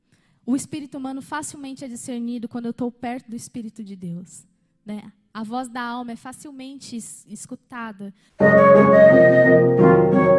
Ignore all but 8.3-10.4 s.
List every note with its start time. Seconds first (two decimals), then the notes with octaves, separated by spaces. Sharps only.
8.40 F#2 C#3 G#3 C#4 G#4 D#5
8.57 C#5
8.74 F#2 C#3 G#3 C#4 G#4 C#5
8.91 D#5
9.10 C3 F3 A#3
9.44 C3 F3 A#3
9.78 F2 D#3 F#3 F4
10.13 F2 D#3 F#3 C#5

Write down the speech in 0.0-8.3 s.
O espírito humano facilmente é discernido quando eu estou perto do Espírito de Deus. Né? A voz da alma é facilmente escutada